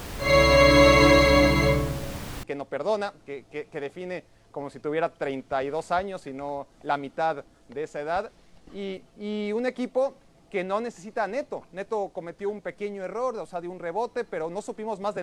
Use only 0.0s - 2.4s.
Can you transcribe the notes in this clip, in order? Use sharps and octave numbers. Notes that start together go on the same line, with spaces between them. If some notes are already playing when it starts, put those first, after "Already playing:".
C2 D3 E4 C#5 C7